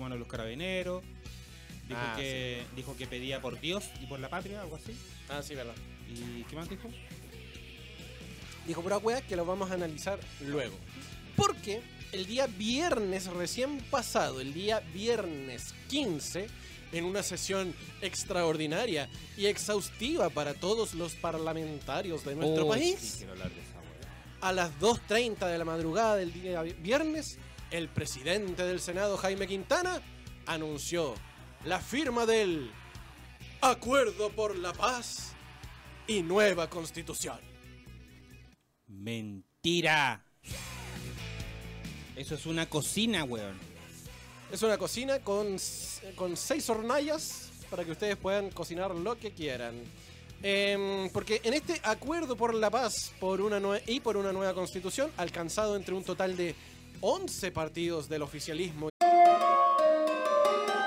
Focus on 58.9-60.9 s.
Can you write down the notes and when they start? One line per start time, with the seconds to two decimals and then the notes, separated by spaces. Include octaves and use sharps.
59.01 F4
59.25 D#5
59.41 C#5
59.78 D#4
60.07 C5
60.25 D5
60.45 G#4
60.68 G5